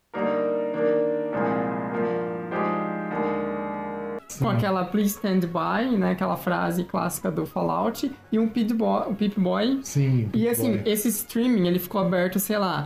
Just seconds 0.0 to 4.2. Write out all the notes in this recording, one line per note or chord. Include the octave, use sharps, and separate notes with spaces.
D3 G3 A#3 D#4 A#4
D#3 A#3 D4
C2 A#2 F3 G#3 C4
G2 F3 A#3
F3 G#3 D#4 G4 C5
D#2 D3 G#3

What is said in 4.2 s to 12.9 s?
com aquela Please Stand By, né? Aquela frase clássica do Fallout, e um Pip-Boy. Um Pip-Boy. Sim. E assim, Pip-Boy. esse streaming, ele ficou aberto, sei lá.